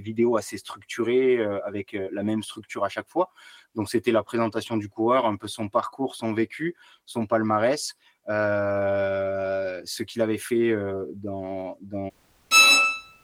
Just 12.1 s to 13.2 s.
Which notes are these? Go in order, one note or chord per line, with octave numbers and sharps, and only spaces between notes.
E6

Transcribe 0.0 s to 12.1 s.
vidéos assez structurées euh, avec euh, la même structure à chaque fois. Donc c'était la présentation du coureur, un peu son parcours, son vécu, son palmarès, ce qu'il avait fait dans,